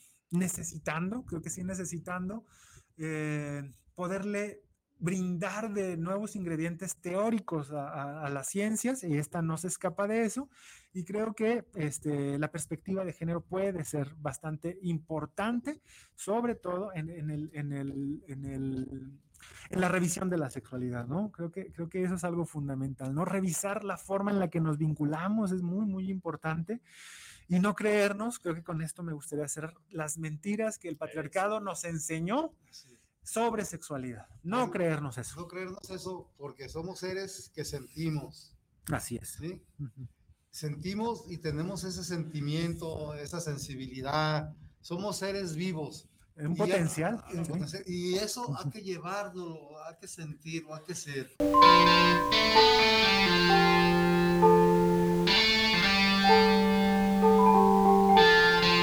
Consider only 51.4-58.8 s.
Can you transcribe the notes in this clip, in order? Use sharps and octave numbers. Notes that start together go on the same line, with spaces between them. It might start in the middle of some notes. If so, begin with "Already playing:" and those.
Already playing: D4 B4 D5
C6
F3 B4 B5
F3
A3
B3 A4 A5
A3
G3
F3
G4 G5
A4 A5
G3
A3
F3
G3
G5
A4 A5
A4 A5
B5
A5
G4 G5
G4 G5
G5
F3 A4 A5
F3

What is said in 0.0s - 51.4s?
necesitando, creo que sí necesitando, eh, poderle brindar de nuevos ingredientes teóricos a, a- a las ciencias y esta no se escapa de eso y creo que este, la perspectiva de género puede ser bastante importante, sobre todo en, en el, en, el, en, el- en la revisión de la sexualidad, ¿no? Creo que, creo que eso es algo fundamental, ¿no? Revisar la forma en la que nos vinculamos es muy, muy importante y no creernos, creo que con esto me gustaría hacer las mentiras que el patriarcado nos enseñó sobre sexualidad. No creernos eso. No creernos eso porque somos seres que sentimos. Así es. ¿sí? Sentimos y tenemos ese sentimiento, esa sensibilidad. Somos seres vivos. Un Y- potencial, un sí. potencial. Y eso hay que llevarlo, hay que sentirlo, hay que ser.